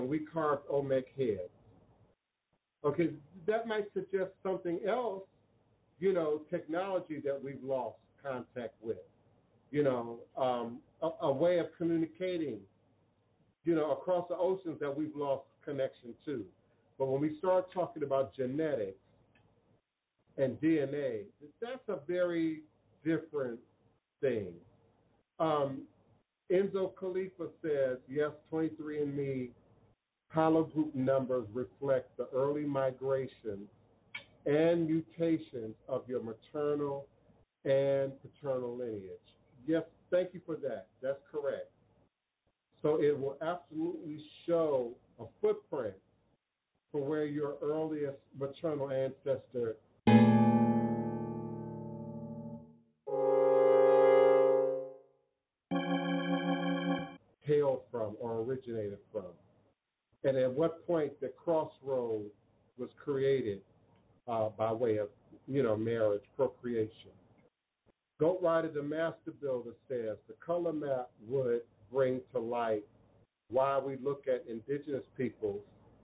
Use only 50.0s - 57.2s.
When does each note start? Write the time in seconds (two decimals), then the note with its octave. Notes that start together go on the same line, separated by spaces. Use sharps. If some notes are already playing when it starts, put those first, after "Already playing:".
50.07 D#2 A#2 A3 G#4 B4 G#5
53.09 C#3 G4 G#4 A#4 C5
55.71 F3 C#4 G5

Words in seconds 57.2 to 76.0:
hailed from or originated from. And at what point the crossroad was created uh, by way of, you know, marriage, procreation. Goat Rider, the master builder, says the color map would bring to light why we look at indigenous peoples